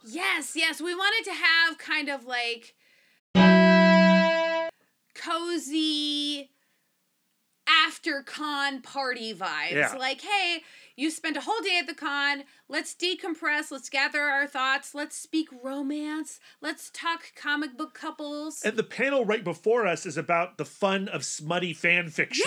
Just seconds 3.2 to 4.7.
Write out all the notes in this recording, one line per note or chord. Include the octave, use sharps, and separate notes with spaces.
F#3 E4 G6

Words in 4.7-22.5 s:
cozy after con party vibes Yeah. like hey you spent a whole day at the con let's decompress let's gather our thoughts let's speak romance let's talk comic book couples And the panel right before us is about the fun of smutty fan fiction.